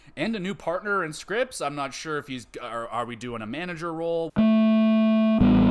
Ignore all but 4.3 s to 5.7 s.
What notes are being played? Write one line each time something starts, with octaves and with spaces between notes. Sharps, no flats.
A3
A1 G3 B3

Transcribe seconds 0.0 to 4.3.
and a new partner in Scrypts. I'm not sure if he's are, are we doing a manager role?